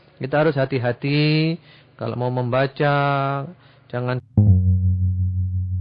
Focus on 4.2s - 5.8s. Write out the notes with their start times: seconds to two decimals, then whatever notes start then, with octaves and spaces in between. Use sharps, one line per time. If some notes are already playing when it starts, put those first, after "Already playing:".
4.38 G#2
4.47 F#2